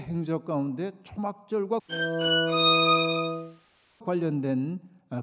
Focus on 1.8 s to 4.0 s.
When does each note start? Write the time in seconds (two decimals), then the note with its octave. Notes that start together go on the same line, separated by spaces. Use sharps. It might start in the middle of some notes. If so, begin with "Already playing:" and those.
1.90 E3 G6
2.21 F#6
2.51 D#6